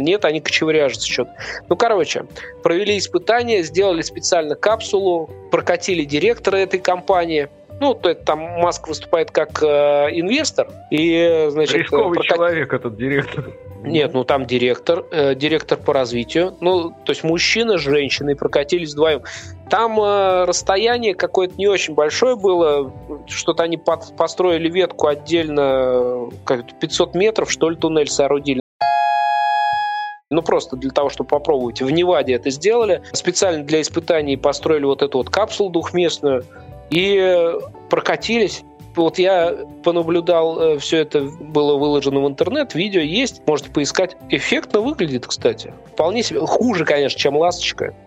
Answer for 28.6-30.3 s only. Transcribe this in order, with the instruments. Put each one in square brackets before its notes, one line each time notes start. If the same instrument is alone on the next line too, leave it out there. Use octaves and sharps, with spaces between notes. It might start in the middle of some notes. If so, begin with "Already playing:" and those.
[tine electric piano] F5 [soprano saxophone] G#5